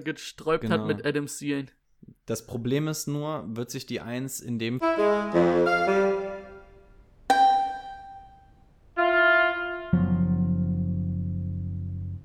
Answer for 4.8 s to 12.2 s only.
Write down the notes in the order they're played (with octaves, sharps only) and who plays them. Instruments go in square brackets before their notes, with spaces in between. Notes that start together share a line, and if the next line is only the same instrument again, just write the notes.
[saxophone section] E4
G#3
F2
F5
G3
[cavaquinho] G5
[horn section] E4 F4
[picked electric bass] F#1 F3 F#3 B3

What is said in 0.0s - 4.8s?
gesträubt hat Genau. mit Adam Thielen. das Problem ist nur, wird sich die Eins in dem